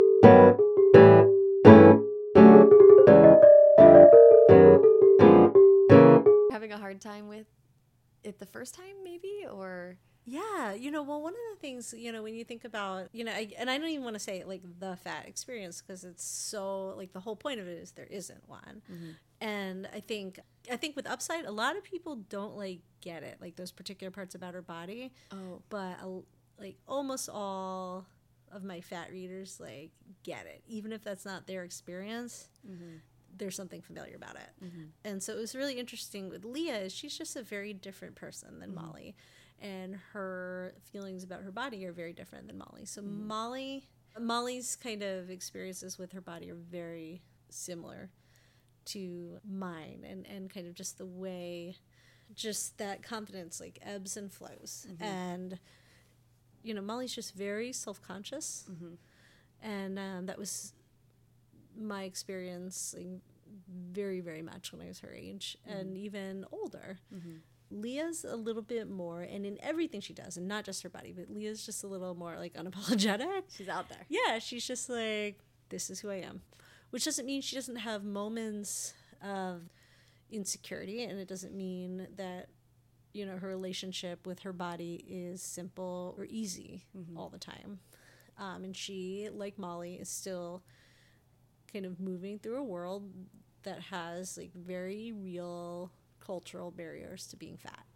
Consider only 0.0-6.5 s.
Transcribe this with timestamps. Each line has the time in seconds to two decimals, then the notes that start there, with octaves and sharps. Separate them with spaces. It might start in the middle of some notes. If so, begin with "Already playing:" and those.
Already playing: G4 A4
0.23 G2 D#3 F#3 B3
0.59 G#4
0.77 G4
0.94 A2 E3 G3 G4
1.65 G2 E3 A3 C#4 E4 G#4
2.35 D3 F#3 A3 C#4 G4
2.53 G#4
2.71 G#4
2.80 G4
2.90 G#4
2.98 C5
3.07 E2 C#3 E3 G#3 D5
3.24 D#5
3.42 D5
3.78 F2 D3 G3 E5
3.86 D#5
3.95 D5
4.13 A#4
4.31 A4
4.49 F#2 D#3 F#3 B3 G4
4.66 G#4
4.83 A4
5.02 G4
5.19 F#2 D3 F3 G#3 B3
5.55 G4
5.89 C#3 E3 G3 A#3
6.26 G#4